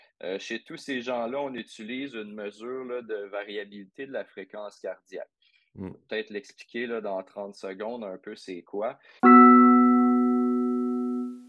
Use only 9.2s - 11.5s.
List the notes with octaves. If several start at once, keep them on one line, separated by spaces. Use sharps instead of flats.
B3 F#4 E6 B6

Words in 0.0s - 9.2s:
Euh, chez tous ces gens-là, on utilise une mesure là, de variabilité de la fréquence cardiaque. Mm. Peut-être l'expliquer dans 30 secondes un peu c'est quoi.